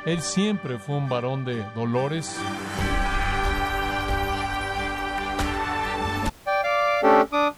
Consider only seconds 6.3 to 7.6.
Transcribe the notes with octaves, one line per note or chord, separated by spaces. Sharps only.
D5 G5
D5 F5 D6
A3 C#4 D4 G4 A4
D4 D6 D#6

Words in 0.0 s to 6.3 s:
Él siempre fue un varón de dolores.